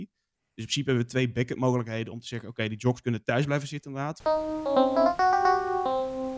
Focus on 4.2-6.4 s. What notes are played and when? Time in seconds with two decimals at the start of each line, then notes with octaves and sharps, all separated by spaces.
4.26 D#4
4.66 C#4
4.76 C4
4.96 E4
5.06 F4
5.19 F#4
5.33 G4
5.45 F#4
5.86 C4